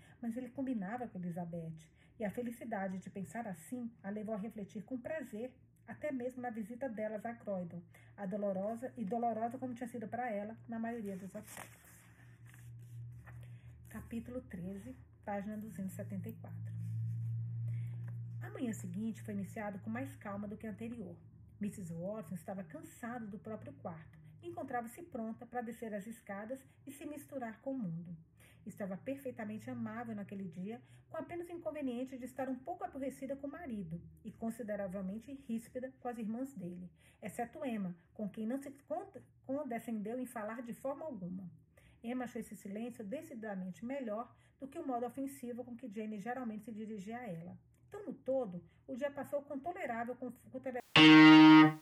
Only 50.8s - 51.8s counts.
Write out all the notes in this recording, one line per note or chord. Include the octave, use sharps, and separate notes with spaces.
D#3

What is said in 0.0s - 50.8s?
Mas ele combinava com Elizabeth, e a felicidade de pensar assim a levou a refletir com prazer até mesmo na visita delas a Croydon, a dolorosa e dolorosa como tinha sido para ela na maioria dos aspectos. Capítulo 13, página 274. A manhã seguinte foi iniciada com mais calma do que a anterior. Mrs. Watson estava cansada do próprio quarto e encontrava-se pronta para descer as escadas e se misturar com o mundo. Estava perfeitamente amável naquele dia, com apenas o inconveniente de estar um pouco aborrecida com o marido e consideravelmente ríspida com as irmãs dele, exceto Emma, com quem não se condescendeu em falar de forma alguma. Emma achou esse silêncio decididamente melhor do que o modo ofensivo com que Jane geralmente se dirigia a ela. Então, no todo, o dia passou com tolerável, com